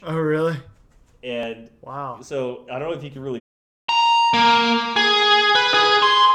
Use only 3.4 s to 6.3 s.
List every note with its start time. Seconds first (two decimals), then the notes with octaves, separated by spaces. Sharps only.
3.89 A#5
4.34 A#3
4.96 G#4
5.55 B4
5.74 G#4
6.02 C6